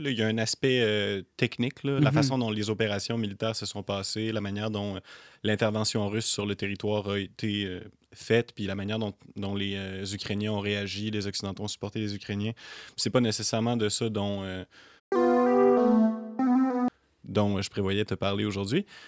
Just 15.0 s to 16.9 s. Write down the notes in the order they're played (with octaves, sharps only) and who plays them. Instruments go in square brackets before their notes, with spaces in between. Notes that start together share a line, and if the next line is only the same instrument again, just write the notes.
[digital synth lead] G4
[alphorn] B3 [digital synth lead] F4
[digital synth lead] G4
A3
C4
B3
C4
B3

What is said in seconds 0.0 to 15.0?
Là, il y a un aspect technique, là, la Mhm. façon dont les opérations militaires se sont passées, la manière dont l'intervention russe sur le territoire a été faite, puis la manière dont, dont les euh, Ukrainiens ont réagi, les Occidentaux ont supporté les Ukrainiens. C'est pas nécessairement de ça dont, euh,